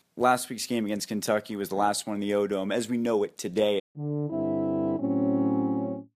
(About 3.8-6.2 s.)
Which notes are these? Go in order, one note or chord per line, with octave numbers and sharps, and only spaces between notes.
D3
G2 D3 C4 E4 E5
A2 F#3 C4 C#4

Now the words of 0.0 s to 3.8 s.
Last week's game against Kentucky was the last one in the O Dome, as we know it today.